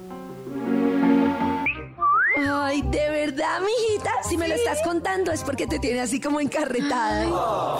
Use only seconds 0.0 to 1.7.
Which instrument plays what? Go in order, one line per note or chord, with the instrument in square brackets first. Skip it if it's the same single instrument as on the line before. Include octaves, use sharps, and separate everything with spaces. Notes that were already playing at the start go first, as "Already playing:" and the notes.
Already playing: [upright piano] F#3
C4
C3
[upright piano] C3 [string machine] A#3 C#4
[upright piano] F#3
F#3
F3
F2
F2